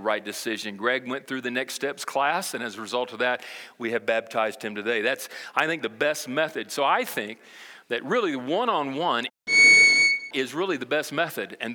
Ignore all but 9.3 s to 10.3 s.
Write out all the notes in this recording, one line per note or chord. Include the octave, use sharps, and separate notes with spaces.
C#7